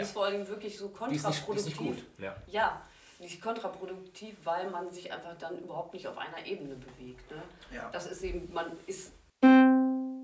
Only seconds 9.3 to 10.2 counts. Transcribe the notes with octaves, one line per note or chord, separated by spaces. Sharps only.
C4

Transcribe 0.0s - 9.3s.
ist vor allem wirklich so die ist nicht, die ist kontraproduktiv. nicht gut. Ja. Ja, die ist kontraproduktiv, weil man sich einfach dann überhaupt nicht auf einer Ebene bewegt. Ne? Ja. Das ist eben, man ist